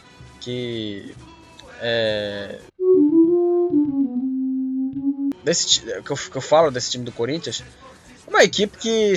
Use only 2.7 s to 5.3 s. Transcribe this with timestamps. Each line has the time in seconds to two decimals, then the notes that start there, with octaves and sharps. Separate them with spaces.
2.80 F#4
2.95 D4
3.10 E4
3.25 F4
3.71 D4
3.86 C#4
4.02 B3
4.18 C4
4.94 C#4
5.10 C#4